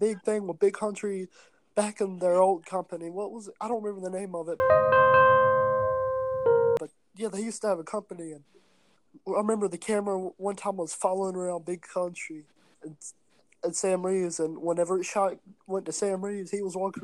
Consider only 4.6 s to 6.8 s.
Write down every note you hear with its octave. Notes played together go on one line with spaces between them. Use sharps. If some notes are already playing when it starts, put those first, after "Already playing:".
Already playing: C5
D#5
C5
C5
A#4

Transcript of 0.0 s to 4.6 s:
big thing with Big Country back in their old company. What was it? I don't remember the name of it,